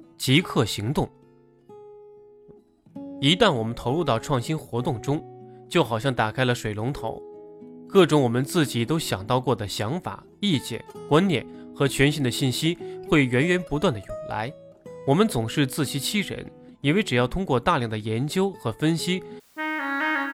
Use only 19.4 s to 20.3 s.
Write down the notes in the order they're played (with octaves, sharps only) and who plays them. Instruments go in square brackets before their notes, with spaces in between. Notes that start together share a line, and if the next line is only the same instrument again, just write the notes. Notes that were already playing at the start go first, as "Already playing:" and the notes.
[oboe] D#4
C#4
D#4
C#4